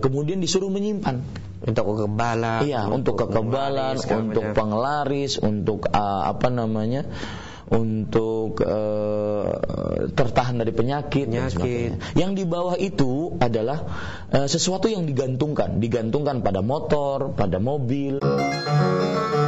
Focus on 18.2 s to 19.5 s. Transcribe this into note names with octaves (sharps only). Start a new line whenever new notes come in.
C#2
F5
G#5
D3
F#2
G#3
A3
D3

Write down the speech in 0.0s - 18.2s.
kemudian disuruh menyimpan untuk kekebalan. Iya, untuk, untuk kekebalan, untuk penglaris, untuk uh, apa namanya? untuk uh, tertahan dari penyakit, penyakit. Yang di bawah itu adalah uh, sesuatu yang digantungkan, digantungkan pada motor, pada mobil.